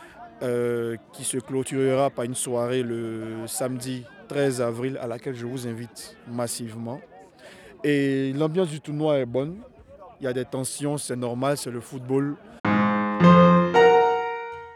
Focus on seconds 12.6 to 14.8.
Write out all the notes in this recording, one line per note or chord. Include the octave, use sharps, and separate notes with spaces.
G#2
F2 C5
A#4 F#5 A#5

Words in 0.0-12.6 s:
euh, qui se clôturera par une soirée le samedi 13 avril à laquelle je vous invite massivement. Et l'ambiance du tournoi est bonne. Il y a des tensions, c'est normal, c'est le football,